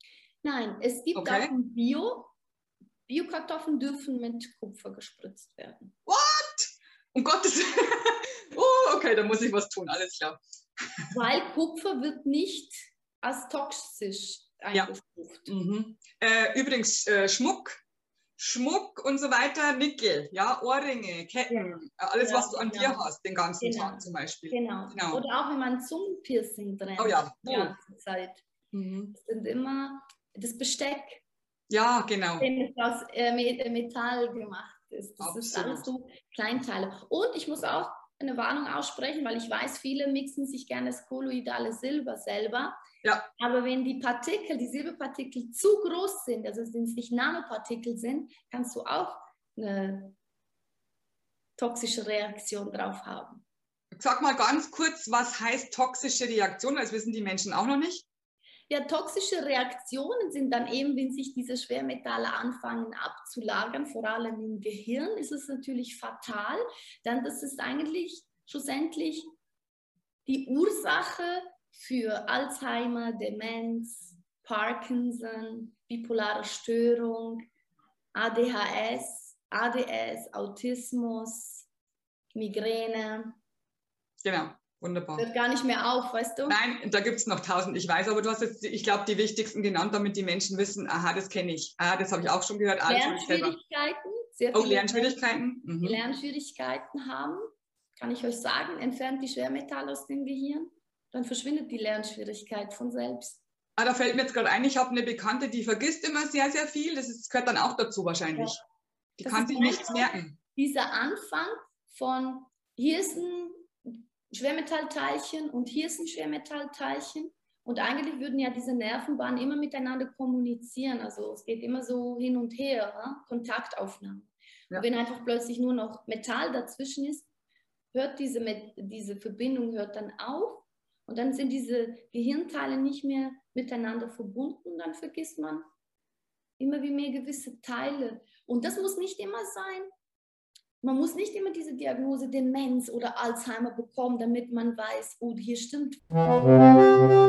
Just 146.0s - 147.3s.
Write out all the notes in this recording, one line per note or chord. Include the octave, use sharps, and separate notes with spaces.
E3
B3
C3
C4
G4
C3
G4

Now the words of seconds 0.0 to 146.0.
Nein, es gibt okay. auch Bio. Bio-Kartoffeln dürfen mit Kupfer gespritzt werden. What? Um Gottes Oh, okay, da muss ich was tun, alles klar. Weil Kupfer wird nicht als toxisch eingestuft. Ja. Mhm. Äh, übrigens, äh, Schmuck Schmuck und so weiter, Nickel, ja, Ohrringe, Ketten, ja. alles, ja, was du an genau. dir hast, den ganzen genau. Tag zum Beispiel. Genau. genau. Oder auch wenn man Zungenpiercing drin oh, ja. die ganze Zeit. Mhm. Das sind immer das Besteck. Ja, genau. Wenn es aus äh, Metall gemacht ist. Das Absolut. ist alles so Kleinteile. Und ich muss auch eine Warnung aussprechen, weil ich weiß, viele mixen sich gerne das kolloidale Silber selber. Ja. Aber wenn die Partikel, die Silberpartikel zu groß sind, also wenn es nicht Nanopartikel sind, kannst du auch eine toxische Reaktion drauf haben. Sag mal ganz kurz, was heißt toxische Reaktion? Das wissen die Menschen auch noch nicht. Ja, toxische Reaktionen sind dann eben, wenn sich diese Schwermetalle anfangen abzulagern, vor allem im Gehirn, ist es natürlich fatal. Dann das ist eigentlich schlussendlich die Ursache für Alzheimer, Demenz, Parkinson, bipolare Störung, ADHS, ADS, Autismus, Migräne. Genau. Wunderbar. Hört gar nicht mehr auf, weißt du? Nein, da gibt's noch tausend, ich weiß, aber du hast jetzt, ich glaube, die wichtigsten genannt, damit die Menschen wissen, aha, das kenne ich. Aha, das habe ich auch schon gehört. Ah, Lernschwierigkeiten. Sehr oh, Lernschwierigkeiten. Mhm. Lernschwierigkeiten haben, kann ich euch sagen, entfernt die Schwermetalle aus dem Gehirn, dann verschwindet die Lernschwierigkeit von selbst. Ah, da fällt mir jetzt gerade ein, ich habe eine Bekannte, die vergisst immer sehr, sehr viel. Das ist, gehört dann auch dazu wahrscheinlich. Ja. Die das kann sich nichts merken. Dieser Anfang von, hier ist ein Schwermetallteilchen und hier ist ein Schwermetallteilchen. Und eigentlich würden ja diese Nervenbahnen immer miteinander kommunizieren. Also es geht immer so hin und her, ja? Kontaktaufnahme. Ja. Und wenn einfach plötzlich nur noch Metall dazwischen ist, hört diese, diese Verbindung hört dann auf und dann sind diese Gehirnteile nicht mehr miteinander verbunden. Dann vergisst man immer wie mehr gewisse Teile. Und das muss nicht immer sein. Man muss nicht immer diese Diagnose Demenz oder Alzheimer bekommen, damit man weiß, oh, hier stimmt